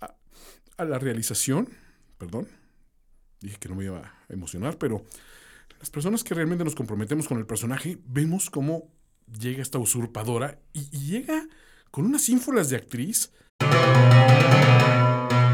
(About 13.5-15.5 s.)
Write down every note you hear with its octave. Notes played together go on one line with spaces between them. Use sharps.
D3 F#3
C3 E3
C3
B2
C3
B2 D3
C3 E3
D3 F#3
B2 D3
B2
B2